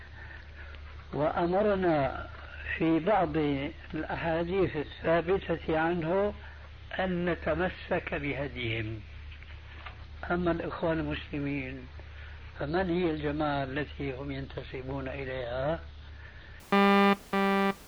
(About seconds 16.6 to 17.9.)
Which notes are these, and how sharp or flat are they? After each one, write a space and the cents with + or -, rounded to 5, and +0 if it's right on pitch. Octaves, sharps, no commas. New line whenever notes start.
G3 +25
G3 +0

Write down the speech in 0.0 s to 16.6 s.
وأمرنا في بعض الأحاديث الثابتة عنه أن نتمسك بهديهم. أما الإخوان المسلمين فمن هي الجماعة التي هم ينتسبون إليها؟